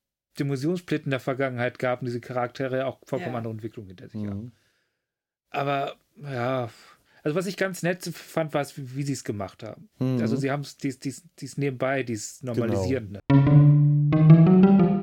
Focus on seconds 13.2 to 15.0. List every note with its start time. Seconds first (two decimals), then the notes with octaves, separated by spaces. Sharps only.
13.30 C#3
13.47 D3
14.13 D#3
14.30 E3
14.47 F#3
14.63 G3
14.79 F3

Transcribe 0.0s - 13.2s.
Dimensionssplit in der Vergangenheit gab und diese Charaktere auch vollkommen ja. andere Entwicklungen hinter sich mhm. haben. Aber ja, also was ich ganz nett fand, war, wie, wie sie es gemacht haben. Mhm. Also sie haben es dies, dies, dies nebenbei, dieses Normalisierende.